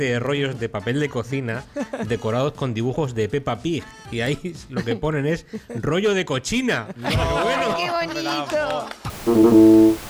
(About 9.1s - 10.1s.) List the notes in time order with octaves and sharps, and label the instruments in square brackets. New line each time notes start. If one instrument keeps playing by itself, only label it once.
[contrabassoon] A#2
A2
A#2
A2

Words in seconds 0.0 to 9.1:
de rollos de papel de cocina decorados con dibujos de Peppa Pig. Y ahí lo que ponen es rollo de cochina. bueno. ¡Qué bonito!